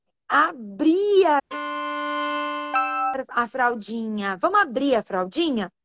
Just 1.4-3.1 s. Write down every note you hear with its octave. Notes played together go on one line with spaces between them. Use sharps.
D4 C6
G5 E6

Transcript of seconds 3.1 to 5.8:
a fraldinha. Vamos abrir a fraldinha?